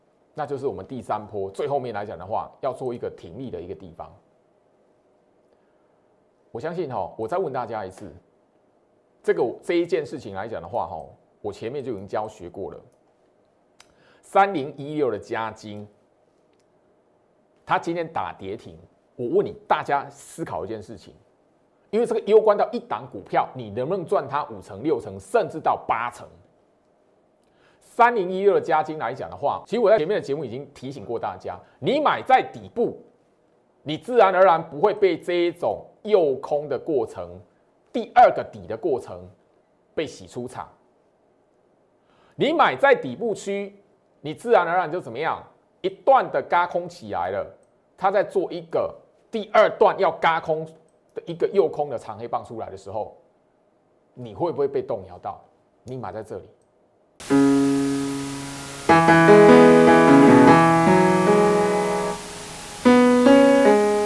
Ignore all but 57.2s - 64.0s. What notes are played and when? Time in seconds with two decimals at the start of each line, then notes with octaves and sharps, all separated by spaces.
57.30 C#3
58.89 E3
59.08 E3
59.28 G#3
59.48 B3
59.87 E3
60.07 C#3
60.22 C#3
60.28 B2
60.47 E3
60.86 F#3
61.27 G#3
62.85 B3
63.26 C#4
63.65 G#3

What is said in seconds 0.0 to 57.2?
那就是我们第三波最后面来讲的话，要做一个停利的一个地方。我相信哈，我再问大家一次，这个这一件事情来讲的话，哈，我前面就已经教学过了，三零一六的加金。他今天打跌停，我问你，大家思考一件事情，因为这个攸关到一档股票，你能不能赚它五成、六成，甚至到八成？三零一六的加金来讲的话，其实我在前面的节目已经提醒过大家，你买在底部，你自然而然不会被这一种诱空的过程，第二个底的过程被洗出场。你买在底部区，你自然而然就怎么样？一段的嘎空起来了，他在做一个第二段要嘎空的一个右空的长黑棒出来的时候，你会不会被动摇到？你买在这里，